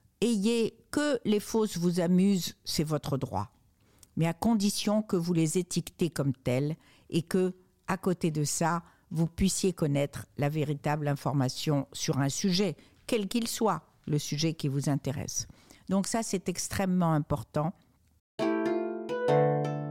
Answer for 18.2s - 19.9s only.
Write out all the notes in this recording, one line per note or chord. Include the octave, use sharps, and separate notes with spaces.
A3 E4 G4
F4
B4
D3 A3 C5
A4